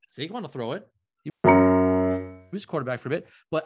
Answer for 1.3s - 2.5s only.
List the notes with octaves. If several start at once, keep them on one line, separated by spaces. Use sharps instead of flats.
F#2 F#3 C#4 A#5 C#7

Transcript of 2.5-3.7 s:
was quarterback for a bit, but